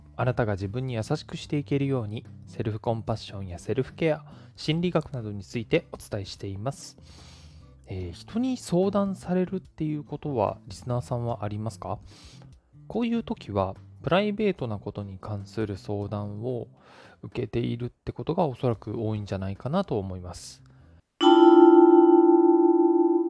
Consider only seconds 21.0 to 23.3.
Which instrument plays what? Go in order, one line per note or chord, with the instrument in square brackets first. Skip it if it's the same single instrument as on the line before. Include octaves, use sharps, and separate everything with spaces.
[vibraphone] D4 E4 F4 G5 A5 B5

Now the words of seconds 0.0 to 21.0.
あなたが自分に優しくしていけるようにセルフコンパッションやセルフケア心理学などについてお伝えしています、えー、人に相談されるっていうことはリスナーさんはありますか？こういう時はプライベートなことに関する相談を受けているってことがおそらく多いんじゃないかなと思います。